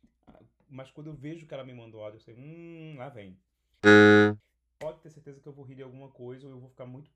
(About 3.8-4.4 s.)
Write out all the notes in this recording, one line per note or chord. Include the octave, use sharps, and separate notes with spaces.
G#2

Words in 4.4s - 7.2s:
Pode ter certeza que eu vou rir de alguma coisa ou eu vou ficar muito